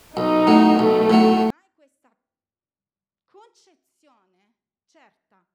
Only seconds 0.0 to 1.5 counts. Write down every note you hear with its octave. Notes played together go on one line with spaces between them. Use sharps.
B1 D#4
A2 F#3
B1 A3
A2 F#3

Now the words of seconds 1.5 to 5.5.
hai questa concezione certa